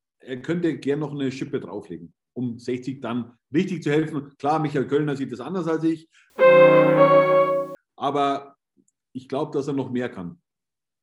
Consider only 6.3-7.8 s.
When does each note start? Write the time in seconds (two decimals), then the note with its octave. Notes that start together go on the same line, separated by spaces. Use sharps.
6.41 D#3 F#3 C#4 C5
6.98 C#5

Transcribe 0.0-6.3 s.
er könnte gern noch eine Schippe drauflegen, um 60 dann richtig zu helfen. Klar, Michael Kölner sieht das anders als ich,